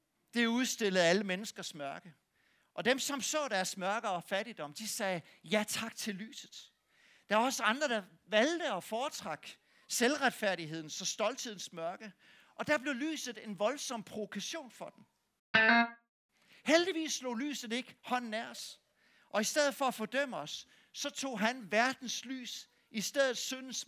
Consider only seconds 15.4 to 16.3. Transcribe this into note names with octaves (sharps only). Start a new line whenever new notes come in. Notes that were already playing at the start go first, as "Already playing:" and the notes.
A3
A#3